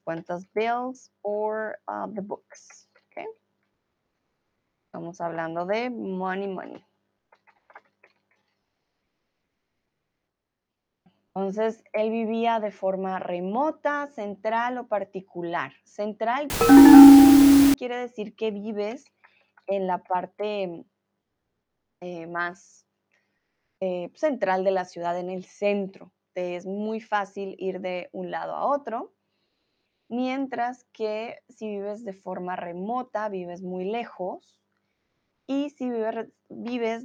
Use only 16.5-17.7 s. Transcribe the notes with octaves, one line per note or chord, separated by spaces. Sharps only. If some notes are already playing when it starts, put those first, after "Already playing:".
A#4
C#4
E4
D#4
C#4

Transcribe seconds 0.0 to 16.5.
cuentas bills or uh, the books. Estamos hablando de money, money. Entonces, él vivía de forma remota, central o particular. Central